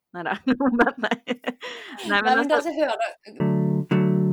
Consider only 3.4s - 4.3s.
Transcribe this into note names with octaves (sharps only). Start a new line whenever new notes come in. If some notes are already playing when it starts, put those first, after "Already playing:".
Already playing: D3 F#3 A3
D3 F#3 A3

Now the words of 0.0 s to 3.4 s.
Nei da. Nei, Nei, men, men altså, hør, da.